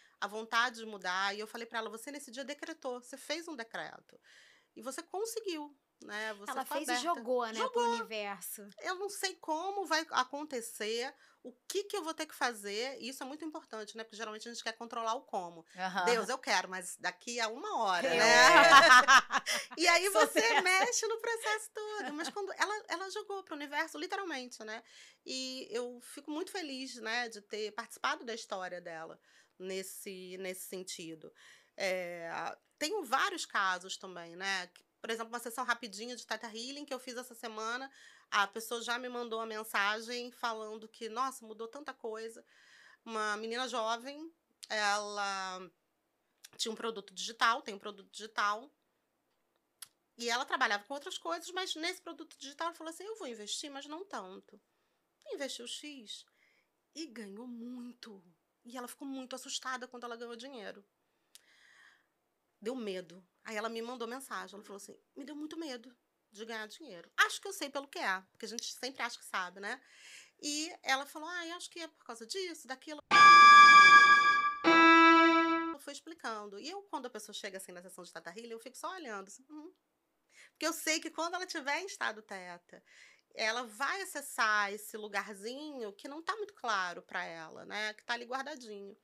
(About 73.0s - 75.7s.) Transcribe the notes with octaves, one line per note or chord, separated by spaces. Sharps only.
D6 G#6
E4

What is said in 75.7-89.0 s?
Ela foi explicando. E eu, quando a pessoa chega assim na sessão de Tata Healing, eu fico só olhando. Assim, "Hum." Porque eu sei que quando ela estiver em estado teta, ela vai acessar esse lugarzinho que não está muito claro para ela, né? Que está ali guardadinho.